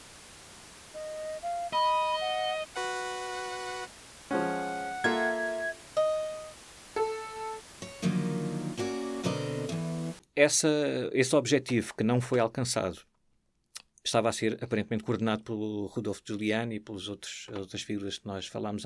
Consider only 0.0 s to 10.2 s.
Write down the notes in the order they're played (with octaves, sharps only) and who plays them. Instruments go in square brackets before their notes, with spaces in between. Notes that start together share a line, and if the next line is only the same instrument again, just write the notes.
[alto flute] D#5
F5
[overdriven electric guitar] D#5 [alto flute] B5
[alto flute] F#5
[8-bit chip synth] F#4 B4 F#5
[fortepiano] F3 G#3 C#4 [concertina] F#5
[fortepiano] A#3 F4 A4 [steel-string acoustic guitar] E5 [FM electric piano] G#6
[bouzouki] D#5
[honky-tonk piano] A4
[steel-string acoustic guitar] C#5
D3 D#3 F3 F#3 A#3 D#4
A#3 C#4 F#4 D5
B2 D3 C4 A#4 D5 D#5
E2 E3